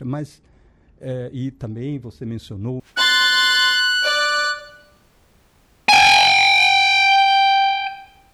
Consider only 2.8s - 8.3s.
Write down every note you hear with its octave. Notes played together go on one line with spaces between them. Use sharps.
C6 F#6 A6
D5
G5 G#5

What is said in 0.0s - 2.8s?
Mas é, e também você mencionou